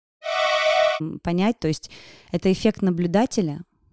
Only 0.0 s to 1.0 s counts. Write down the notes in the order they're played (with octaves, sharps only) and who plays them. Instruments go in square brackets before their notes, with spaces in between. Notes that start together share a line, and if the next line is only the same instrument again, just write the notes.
[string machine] D#5 E5 F#5 C#6 D6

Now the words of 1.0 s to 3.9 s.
понять. То есть это эффект наблюдателя,